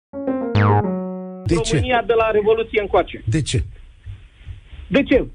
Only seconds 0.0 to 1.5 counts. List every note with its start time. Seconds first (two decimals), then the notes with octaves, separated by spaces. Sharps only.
0.13 C#4
0.27 C4
0.41 A#3
0.55 G#2 A#3
0.69 G#3
0.84 F#3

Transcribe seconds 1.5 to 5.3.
De ce? România de la Revoluție încoace. De ce? De ce?